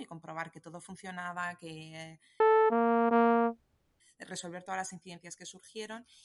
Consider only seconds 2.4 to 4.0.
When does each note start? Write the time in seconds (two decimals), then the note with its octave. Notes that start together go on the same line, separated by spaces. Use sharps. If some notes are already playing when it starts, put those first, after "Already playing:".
Already playing: A4
2.71 A#3
3.11 A#3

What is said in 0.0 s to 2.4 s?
y comprobar que todo funcionaba, que